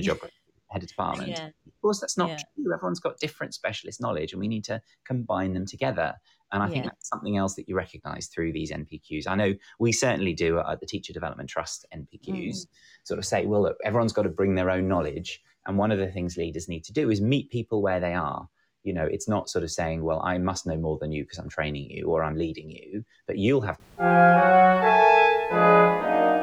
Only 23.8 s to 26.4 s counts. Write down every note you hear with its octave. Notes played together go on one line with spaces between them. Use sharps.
F3 G4 F5 G#5
F#3 F#4
A4 A#4 E5 G#5 A5
F3 G#3 D4 G#4 B4
F#2 A#3 D4 D#4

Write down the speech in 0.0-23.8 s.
geography head of department. Yeah. Of course, that's not Yeah. true. Everyone's got different specialist knowledge, and we need to combine them together. And I think that's something else that you recognise through these NPQs. I know we certainly do at the Teacher Development Trust NPQs. Mm. Sort of say, well, look, everyone's got to bring their own knowledge, and one of the things leaders need to do is meet people where they are. You know, it's not sort of saying, well, I must know more than you because I'm training you or I'm leading you, but you'll have